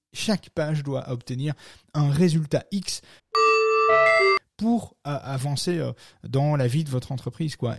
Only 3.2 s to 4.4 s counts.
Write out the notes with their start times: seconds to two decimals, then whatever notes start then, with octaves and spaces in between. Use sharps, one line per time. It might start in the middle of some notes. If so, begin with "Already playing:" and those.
3.35 A4 D6
3.89 E5
4.06 C7
4.20 G4